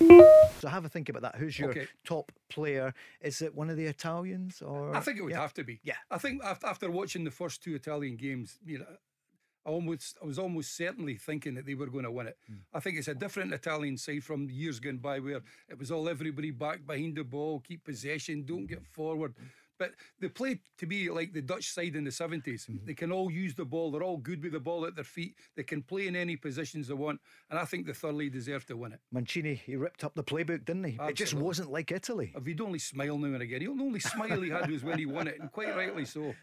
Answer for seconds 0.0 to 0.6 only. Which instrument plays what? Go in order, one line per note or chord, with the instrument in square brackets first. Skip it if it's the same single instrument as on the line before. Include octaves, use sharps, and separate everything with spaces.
[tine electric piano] E4
F4
D#5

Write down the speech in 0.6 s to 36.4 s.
So have a think about that. Who's your okay. top player? Is it one of the Italians? or I think it would yeah. have to be. Yeah. I think after watching the first two Italian games, you know, I almost I was almost certainly thinking that they were going to win it. Mm. I think it's a different Italian side from years gone by where it was all everybody back behind the ball, keep possession, don't get forward. But they play to be like the Dutch side in the 70s. Mm-hmm. They can all use the ball. They're all good with the ball at their feet. They can play in any positions they want. And I think the thoroughly deserve to win it. Mancini, he ripped up the playbook, didn't he? Absolutely. It just wasn't like Italy. If he'd only smile now and again, the only smile he had was when he won it, and quite rightly so.